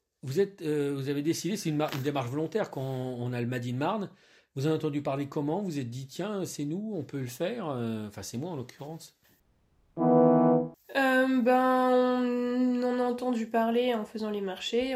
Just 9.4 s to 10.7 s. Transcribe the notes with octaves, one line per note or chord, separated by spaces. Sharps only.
D#3 E3 B3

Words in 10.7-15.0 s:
Euh, ben, on en a entendu parler en faisant les marchés.